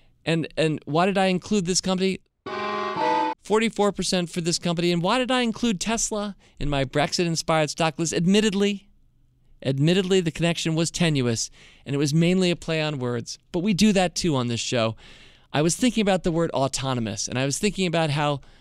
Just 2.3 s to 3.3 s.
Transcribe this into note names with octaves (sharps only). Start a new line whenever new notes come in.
G#3 F#4 G4
D#4 E4 B4 D#5 A5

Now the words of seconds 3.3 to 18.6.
44% for this company. And why did I include Tesla in my Brexit inspired stock list? Admittedly, admittedly the connection was tenuous and it was mainly a play on words, but we do that too on this show. I was thinking about the word autonomous and I was thinking about how